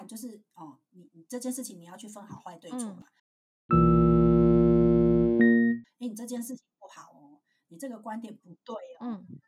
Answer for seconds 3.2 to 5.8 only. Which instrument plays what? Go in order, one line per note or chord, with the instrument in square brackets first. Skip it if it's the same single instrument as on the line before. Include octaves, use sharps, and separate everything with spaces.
[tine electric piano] B1 E3 E6 [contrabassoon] A#2
[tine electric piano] A#3 A#6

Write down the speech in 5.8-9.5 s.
哎、嗯，你这件事情不好哦，你这个观点不对哦，嗯、